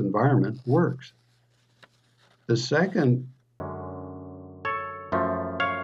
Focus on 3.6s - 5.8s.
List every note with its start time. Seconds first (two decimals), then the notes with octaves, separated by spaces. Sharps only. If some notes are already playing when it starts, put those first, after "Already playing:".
Already playing: F#2 D3 G#3 C#4
4.65 A4 C#5
5.12 F#2 F3 A3
5.60 C#5 F5